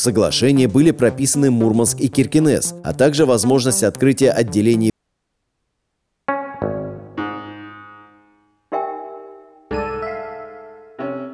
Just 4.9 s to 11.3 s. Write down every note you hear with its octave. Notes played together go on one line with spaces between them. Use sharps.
C#4
G#1
G#2
D#4 G4 A#4 E5 G5 G#5
C2 G#2 A4 D5 D#7
E5 F5
C3 C#4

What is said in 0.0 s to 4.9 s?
соглашении были прописаны Мурманск и Киркинес, а также возможность открытия отделений